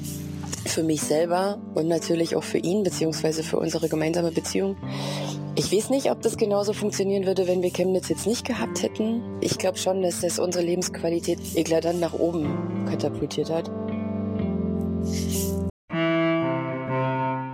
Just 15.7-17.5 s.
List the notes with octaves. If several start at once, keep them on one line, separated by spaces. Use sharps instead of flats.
E3
C3
C3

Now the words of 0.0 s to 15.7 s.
für mich selber und natürlich auch für ihn beziehungsweise für unsere gemeinsame Beziehung. Ich weiß nicht, ob das genauso funktionieren würde, wenn wir Chemnitz jetzt nicht gehabt hätten. Ich glaube schon, dass das unsere Lebensqualität eklatant nach oben katapultiert hat.